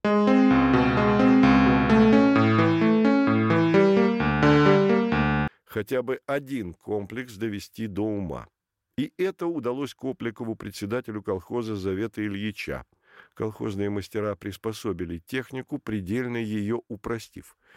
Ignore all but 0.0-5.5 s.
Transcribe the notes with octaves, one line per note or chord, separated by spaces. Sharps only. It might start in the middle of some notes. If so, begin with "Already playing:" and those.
G#3
C4
C#2
B2
G#3
C4
C#2
B2
A3
C#4
A2
E3
A3
C#4
A2
E3
G3
A#3
D2
D3
G3
A#3
D2